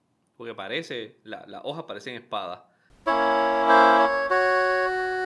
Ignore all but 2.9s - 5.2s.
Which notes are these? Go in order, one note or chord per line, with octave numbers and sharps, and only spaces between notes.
A#3 C#4 E4 C#5
C5
C#5
F#4 C#5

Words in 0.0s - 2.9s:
porque parece, las la hojas parecen espadas.